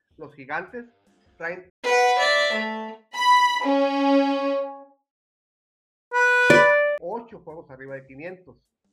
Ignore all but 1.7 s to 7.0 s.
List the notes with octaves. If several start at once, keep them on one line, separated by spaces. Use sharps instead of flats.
B4 F#5
D5 E5
A3
B5
C#4
B4
D5